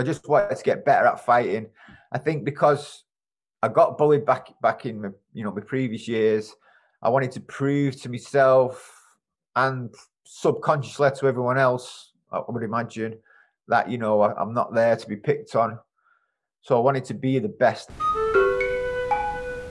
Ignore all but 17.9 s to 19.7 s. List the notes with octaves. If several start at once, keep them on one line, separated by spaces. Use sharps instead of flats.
D#6
A4
G4 B4 F6
C#7
G#5